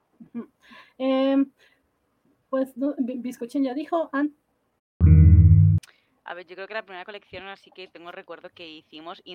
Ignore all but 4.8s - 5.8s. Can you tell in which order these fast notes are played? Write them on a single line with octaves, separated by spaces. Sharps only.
E2 G2 D#3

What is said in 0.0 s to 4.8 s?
Ujú. Eh, pues no, ya dijo, An-